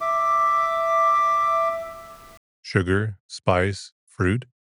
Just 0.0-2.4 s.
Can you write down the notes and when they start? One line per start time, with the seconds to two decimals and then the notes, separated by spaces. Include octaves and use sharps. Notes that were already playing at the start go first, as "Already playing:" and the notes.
0.01 E5 D6